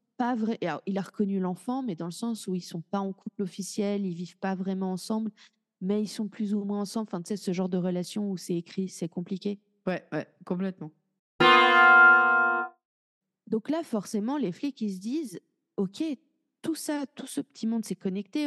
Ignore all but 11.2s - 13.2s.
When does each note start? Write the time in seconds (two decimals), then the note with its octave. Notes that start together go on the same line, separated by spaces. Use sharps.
11.40 A#3 B3 F4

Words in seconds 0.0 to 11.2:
pas alors, il a reconnu l'enfant mais dans le sens où ils sont pas en couple officiel, ils vivent pas vraiment ensemble mais ils sont plus ou moins ensemble enfin tu sais ce genre de relation où c'est écrit, c'est compliqué. Ouais, ouais, complètement.